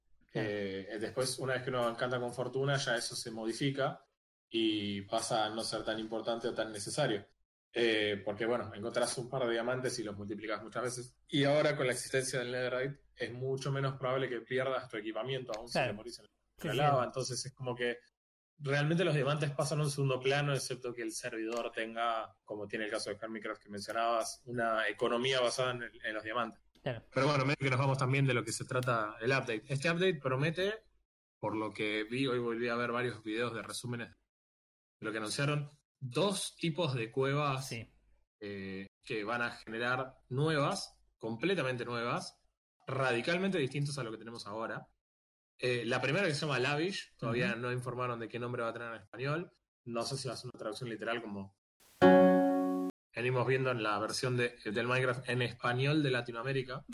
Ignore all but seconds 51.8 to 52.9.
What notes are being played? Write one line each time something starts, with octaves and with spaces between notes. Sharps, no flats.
F#3 C#4 F#4